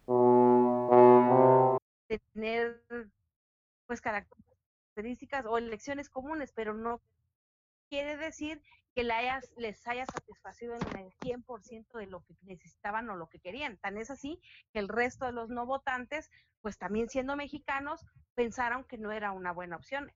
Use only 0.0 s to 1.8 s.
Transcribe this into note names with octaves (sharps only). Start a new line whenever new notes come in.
B2
B2
C3